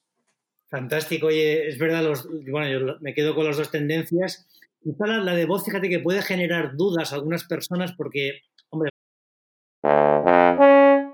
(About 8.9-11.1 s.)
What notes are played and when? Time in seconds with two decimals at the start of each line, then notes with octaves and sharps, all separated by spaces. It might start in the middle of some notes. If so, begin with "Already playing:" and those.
9.84 D2
10.23 F2
10.59 C#4